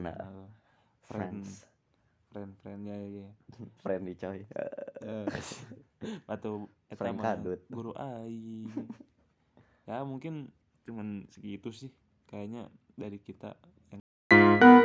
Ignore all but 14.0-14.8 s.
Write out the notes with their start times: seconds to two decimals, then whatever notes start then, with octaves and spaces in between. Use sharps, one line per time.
14.31 G#2 F4 B6
14.61 B3 A#4 F#5 F#6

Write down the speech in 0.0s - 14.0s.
Sunda. uh, friend. Friends. Friend friendnya ya friend di coy. Eh, atau Friend kadut. guru aing. Ya mungkin cuman segitu sih kayaknya dari kita yang